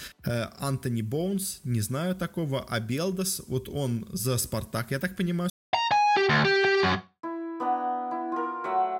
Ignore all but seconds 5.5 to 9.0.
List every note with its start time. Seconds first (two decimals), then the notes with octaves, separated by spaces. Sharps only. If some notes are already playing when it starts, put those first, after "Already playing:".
5.74 A#5
5.92 G#5
6.17 G4
6.29 D2
6.45 G4
6.65 G4
6.82 F#2
7.23 E4
7.60 B3 D4 A#5
8.11 E4
8.32 F4 A#4
8.64 F#3 A3 E5 F#5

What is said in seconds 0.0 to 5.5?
э, Антони Боунс, не знаю такого, а Белдас, вот он за Спартак, я так понимаю,